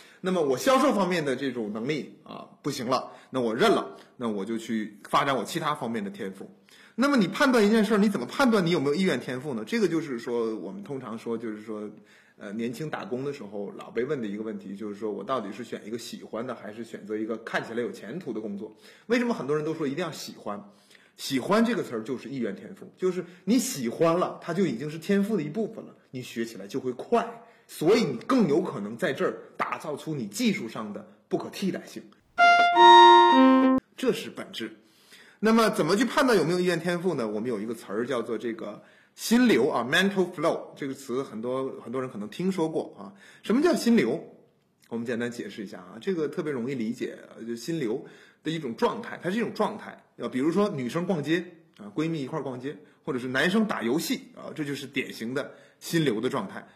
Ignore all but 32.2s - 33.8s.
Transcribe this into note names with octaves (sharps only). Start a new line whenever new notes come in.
F5
F4 A#5
C4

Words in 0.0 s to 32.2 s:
那么我销售方面的这种能力啊不行了，那我认了，那我就去发展我其他方面的天赋。那么你判断一件事儿，你怎么判断你有没有意愿天赋呢？这个就是说，我们通常说，就是说，呃，年轻打工的时候老被问的一个问题，就是说我到底是选一个喜欢的，还是选择一个看起来有前途的工作？为什么很多人都说一定要喜欢？喜欢这个词儿就是意愿天赋，就是你喜欢了，它就已经是天赋的一部分了，你学起来就会快，所以你更有可能在这儿打造出你技术上的不可替代性，